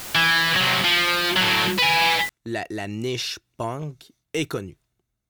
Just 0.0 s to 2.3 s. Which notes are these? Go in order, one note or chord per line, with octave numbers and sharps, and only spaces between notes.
E3
C3 F#3
F3
A2 F#3
B4 G#5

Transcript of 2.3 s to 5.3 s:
la, niche punk, est connu.